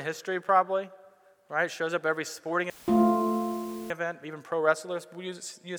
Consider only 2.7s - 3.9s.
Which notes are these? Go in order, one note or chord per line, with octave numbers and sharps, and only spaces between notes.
A3 F4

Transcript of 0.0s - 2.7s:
history probably? Right? It shows up every sporting